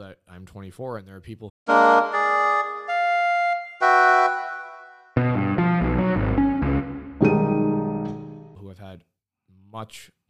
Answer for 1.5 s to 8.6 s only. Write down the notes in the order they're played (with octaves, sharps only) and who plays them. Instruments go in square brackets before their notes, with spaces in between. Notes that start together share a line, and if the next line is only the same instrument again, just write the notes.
[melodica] G#3 A#3 D4 A#4
G#4 D5
F5
F#4 B4 E5 G5
[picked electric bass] B2
G2
F3
B1
F#3
G#1
C#4
C#2
[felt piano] B1 D#3 G3 G#3 D#4 D#7